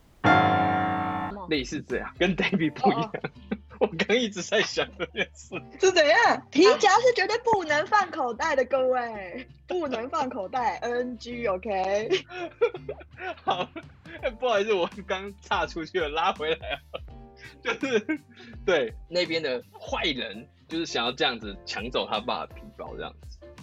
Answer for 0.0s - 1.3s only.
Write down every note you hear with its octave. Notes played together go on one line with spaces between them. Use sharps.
G#1 F#2 F5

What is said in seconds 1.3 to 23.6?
类似这样，跟 David 不一样。哦、我刚一直在想这件事，是怎样？皮夹是绝对不能放口袋的，各位，不能放口袋，NG，OK。好，不好意思，我刚岔出去了，拉回来了。就是对那边的坏人，就是想要这样子抢走他爸的皮包，这样子，